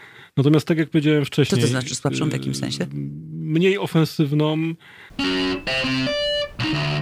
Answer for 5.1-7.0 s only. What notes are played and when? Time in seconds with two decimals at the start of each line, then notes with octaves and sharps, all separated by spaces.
5.19 C#4 F#4
5.68 C5 E5
5.84 C3 C4
6.07 D5
6.60 B1 D#4
6.73 D2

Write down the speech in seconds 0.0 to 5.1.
Natomiast tak jak powiedziałem wcześniej. Co to znaczy słabszą? W jakim yy, sensie? Mniej ofensywną.